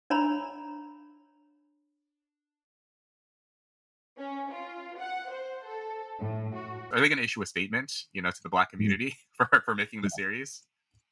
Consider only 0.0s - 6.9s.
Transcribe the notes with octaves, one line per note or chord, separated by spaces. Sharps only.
D4 C#5 A#5 B5
C#4
F4
F#5
C5
A4
A2
F#4